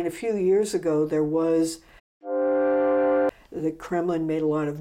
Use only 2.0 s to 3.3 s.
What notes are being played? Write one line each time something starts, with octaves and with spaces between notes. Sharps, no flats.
D4 G4 C5 F5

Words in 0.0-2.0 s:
a few years ago, there was